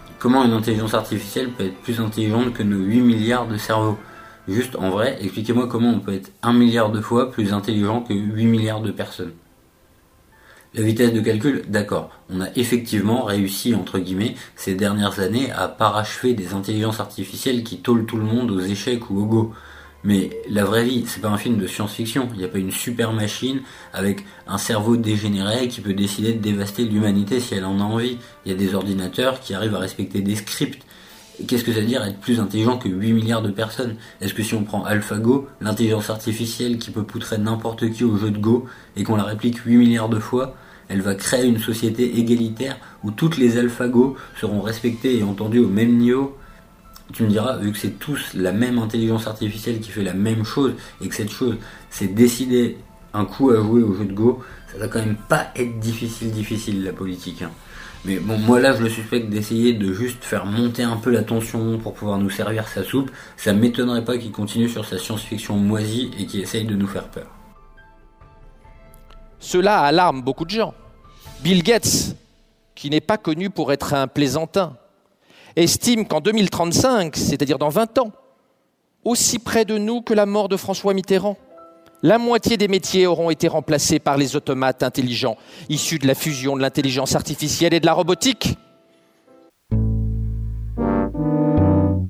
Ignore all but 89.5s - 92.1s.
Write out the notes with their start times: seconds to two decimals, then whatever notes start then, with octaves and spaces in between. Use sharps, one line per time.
89.72 A1 A2
90.77 D2 G2 A#3
91.15 D#3 B3 D4
91.57 F#2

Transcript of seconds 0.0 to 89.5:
Comment une intelligence artificielle peut être plus intelligente que nos 8 milliards de cerveaux? Juste en vrai, expliquez-moi comment on peut être 1 milliard de fois plus intelligent que 8 milliards de personnes. La vitesse de calcul, d'accord. On a effectivement réussi, entre guillemets, ces dernières années à parachever des intelligences artificielles qui tôlent tout le monde aux échecs ou au go. Mais la vraie vie, c'est pas un film de science-fiction. Il n'y a pas une super machine avec un cerveau dégénéré qui peut décider de dévaster l'humanité si elle en a envie. Il y a des ordinateurs qui arrivent à respecter des scripts. Qu'est-ce que ça veut dire être plus intelligent que 8 milliards de personnes? Est-ce que si on prend AlphaGo, l'intelligence artificielle qui peut poutrer n'importe qui au jeu de Go, et qu'on la réplique 8 milliards de fois, Elle va créer une société égalitaire où toutes les alphagos seront respectés et entendus au même niveau? Tu me diras, vu que c'est tous la même intelligence artificielle qui fait la même chose, et que cette chose, c'est décider un coup à jouer au jeu de Go, ça va quand même pas être difficile, difficile la politique. hein. Mais bon, moi là, je le suspecte d'essayer de juste faire monter un peu la tension pour pouvoir nous servir sa soupe. Ça m'étonnerait pas qu'il continue sur sa science-fiction moisie et qu'il essaye de nous faire peur. Cela alarme beaucoup de gens. Bill Gates, qui n'est pas connu pour être un plaisantin, estime qu'en 2035, c'est-à-dire dans 20 ans, aussi près de nous que la mort de François Mitterrand, la moitié des métiers auront été remplacés par les automates intelligents, issus de la fusion de l'intelligence artificielle et de la robotique.